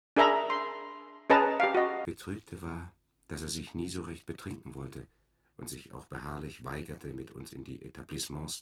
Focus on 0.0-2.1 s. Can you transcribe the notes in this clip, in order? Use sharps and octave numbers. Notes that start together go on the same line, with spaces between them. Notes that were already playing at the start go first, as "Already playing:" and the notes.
D4 G#4 A#4 E5 A#5 B5
C6
C#4 G#4 B4 D#5 A5 A#5
G4 F5
F#4 D#5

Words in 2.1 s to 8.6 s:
betrübte, war, dass er sich nie so recht betrinken wollte und sich auch beharrlich weigerte, mit uns in die Etablissements